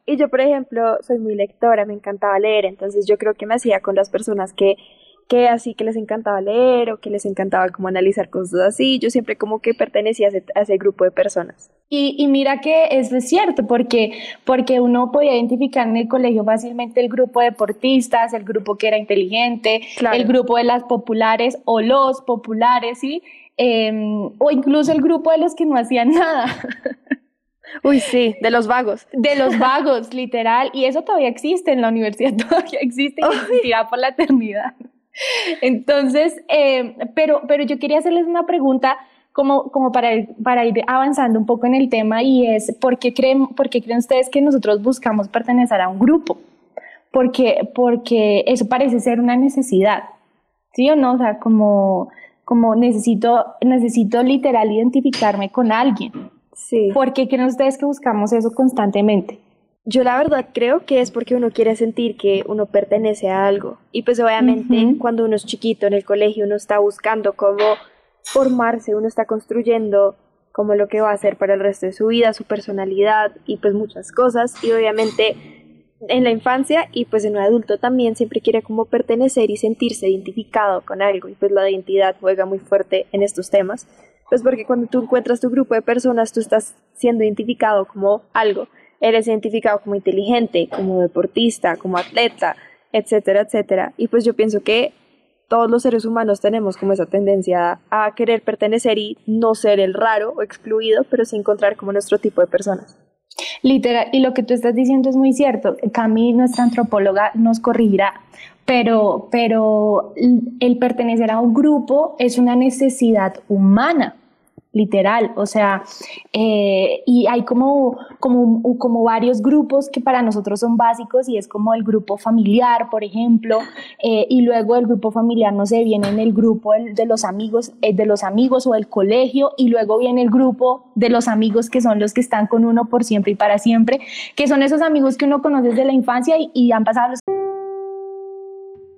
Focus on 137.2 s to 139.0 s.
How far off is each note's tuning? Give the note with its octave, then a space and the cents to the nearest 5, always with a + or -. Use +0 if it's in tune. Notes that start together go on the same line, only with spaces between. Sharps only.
G4 -15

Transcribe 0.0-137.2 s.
Y yo, por ejemplo, soy muy lectora, me encantaba leer, entonces yo creo que me hacía con las personas que que así que les encantaba leer o que les encantaba como analizar cosas así. Yo siempre como que pertenecía a ese, grupo de personas. Y, y, mira que es cierto, porque, porque uno podía identificar en el colegio fácilmente el grupo de deportistas, el grupo que era inteligente, el grupo de las populares o los populares, ¿sí? Em, o incluso el grupo de los que no hacían nada. Uy, sí, de los vagos. De los vagos, literal. Y eso todavía existe en la universidad, todavía existe y existirá por la eternidad. Entonces, eh, pero, pero yo quería hacerles una pregunta como, como para, ir, para ir avanzando un poco en el tema y es, ¿por qué, creen, ¿por qué creen ustedes que nosotros buscamos pertenecer a un grupo? Porque, porque eso parece ser una necesidad, ¿sí o no? O sea, como, como necesito, necesito literal identificarme con alguien. Sí. ¿Por qué creen ustedes que buscamos eso constantemente? Yo la verdad creo que es porque uno quiere sentir que uno pertenece a algo. Y pues obviamente cuando uno es chiquito en el colegio uno está buscando cómo formarse, uno está construyendo como lo que va a hacer para el resto de su vida, su personalidad y pues muchas cosas. Y obviamente en la infancia y pues en un adulto también siempre quiere como pertenecer y sentirse identificado con algo. Y pues la identidad juega muy fuerte en estos temas. Pues porque cuando tú encuentras tu grupo de personas tú estás siendo identificado como algo eres identificado como inteligente, como deportista, como atleta, etcétera, etcétera. Y pues yo pienso que todos los seres humanos tenemos como esa tendencia a querer pertenecer y no ser el raro o excluido, pero sí encontrar como nuestro tipo de personas. Literal, y lo que tú estás diciendo es muy cierto. Cami, nuestra antropóloga, nos corregirá, pero, pero el pertenecer a un grupo es una necesidad humana literal, o sea, eh, y hay como, como, como varios grupos que para nosotros son básicos y es como el grupo familiar, por ejemplo, eh, y luego el grupo familiar, no sé, viene en el grupo de los amigos, eh, de los amigos o el colegio, y luego viene el grupo de los amigos que son los que están con uno por siempre y para siempre, que son esos amigos que uno conoce desde la infancia y, y han pasado los